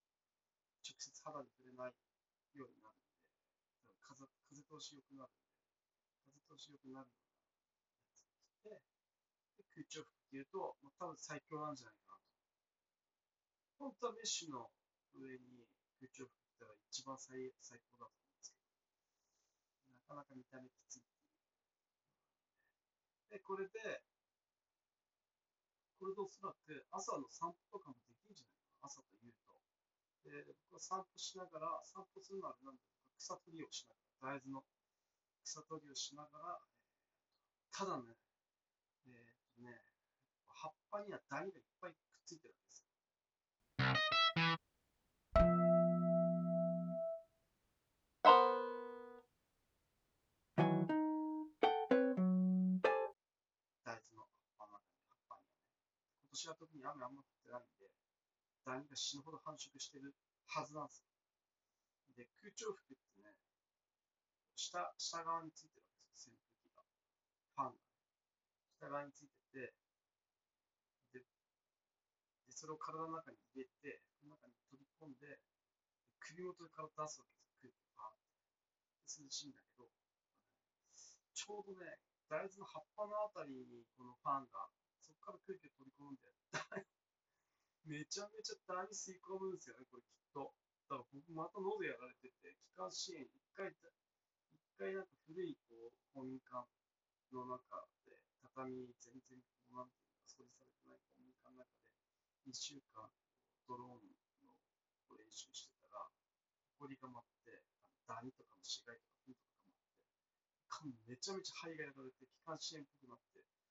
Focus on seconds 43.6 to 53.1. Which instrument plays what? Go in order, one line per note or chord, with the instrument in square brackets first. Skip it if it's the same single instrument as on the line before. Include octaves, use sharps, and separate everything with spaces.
[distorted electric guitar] C2
D#5
E5
E3
[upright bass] F3 B3 [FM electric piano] E5
[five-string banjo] B3 A#4 C5 E5 F#5
[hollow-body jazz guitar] D#3 E3 F#3 G#5
D#4
A4 F#5 G5
C4 B4 C#5
F#3
G4 A4 C5 D5 G#5 A5